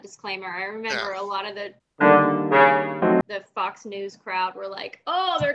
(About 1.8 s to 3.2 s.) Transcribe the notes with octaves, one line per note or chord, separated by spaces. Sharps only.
D3 D#3 G3 A#3 D4
C#3
F#3 A3 C4 D#4 F#4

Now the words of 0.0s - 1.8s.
disclaimer. I remember Yeah. a lot of the,